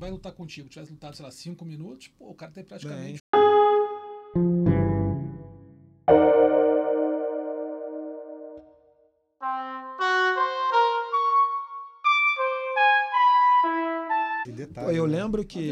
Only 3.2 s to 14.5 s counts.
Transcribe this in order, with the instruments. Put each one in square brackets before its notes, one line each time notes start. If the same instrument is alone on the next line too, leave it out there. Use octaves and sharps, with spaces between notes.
[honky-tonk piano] G#4
[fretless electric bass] F3
G1 G2 C#3 E3
[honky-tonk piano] D#4 A#4 C5 D5 F#5
[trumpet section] C4
F#4
C5
A#4
C#6
D6
C5
G#5
B5
E4
A5